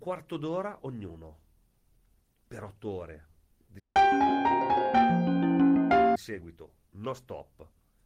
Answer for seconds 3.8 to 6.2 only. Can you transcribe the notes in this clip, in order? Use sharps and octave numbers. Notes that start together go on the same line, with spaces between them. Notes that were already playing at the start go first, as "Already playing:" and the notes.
G4 G5
C#4
G#5
C#4
G4 A#5
C5
G#5
C5
A#3 G5
F3
C#4
E4
C#4
A#3
G4 F5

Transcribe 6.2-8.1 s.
seguito, no stop.